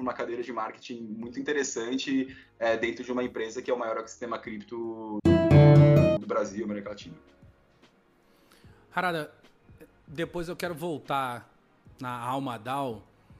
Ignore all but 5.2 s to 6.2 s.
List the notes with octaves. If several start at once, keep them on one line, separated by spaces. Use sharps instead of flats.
E4
D3
D3
D#5